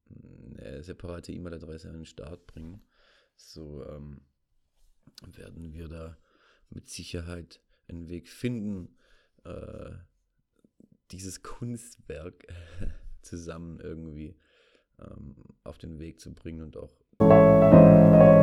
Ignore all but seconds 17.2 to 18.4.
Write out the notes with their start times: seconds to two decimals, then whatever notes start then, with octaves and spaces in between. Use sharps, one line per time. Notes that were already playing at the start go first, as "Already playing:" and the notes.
Already playing: A1 G#2 E3 A4 C#5
17.30 C#5 E5
17.62 E5
17.72 A1 G#2 E3 C5 D#5
18.13 D#5
18.20 C#5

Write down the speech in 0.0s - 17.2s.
eine separate E-Mail-Adresse an den Start bringen. So ähm, werden wir da mit Sicherheit einen Weg finden, äh, dieses Kunstwerk zusammen irgendwie ähm, auf den Weg zu bringen und auch